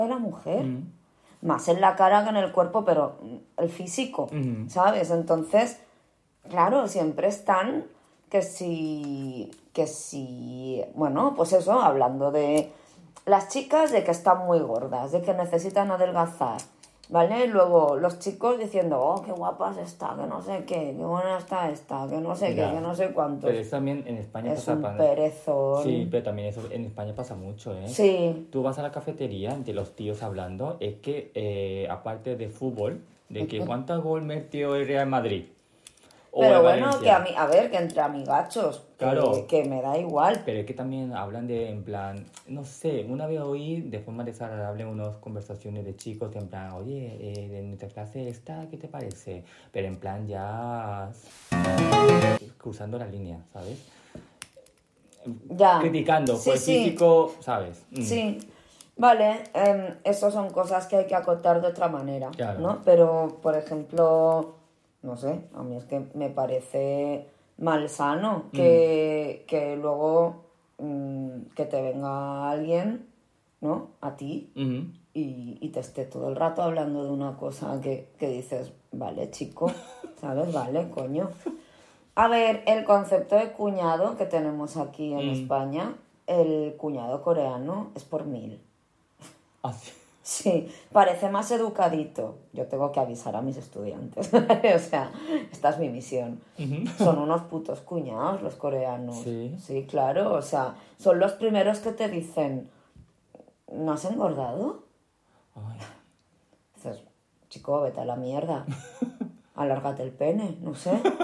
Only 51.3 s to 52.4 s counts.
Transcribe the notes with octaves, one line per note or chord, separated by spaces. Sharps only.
F2
F#2
E3
G#4
F3
A2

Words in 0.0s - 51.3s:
de la mujer. Mm. Más en la cara que en el cuerpo, pero mm, el físico, Ujú. ¿sabes? Entonces, claro, siempre están que si, que si, bueno, pues eso, hablando de las chicas de que están muy gordas, de que necesitan adelgazar, ¿vale? Luego los chicos diciendo, oh, qué guapas está, que no sé qué, qué buena está esta, que no sé Ya. qué, que no sé cuántos. pero eso también en España Es pasa... un perezón. Sí, pero también eso en España pasa mucho, ¿eh? Sí. Tú vas a la cafetería, entre los tíos hablando, es que eh, aparte de fútbol, de que cuántos gol metió el Real Madrid. O Pero bueno, que a mí, a ver, que entre amigachos, que- Claro. que, me da igual. Pero es que también hablan de, en plan, no sé, una vez oí de forma desagradable unas conversaciones de chicos, de en plan, oye, eh, de nuestra clase esta, ¿qué te parece? Pero en plan ya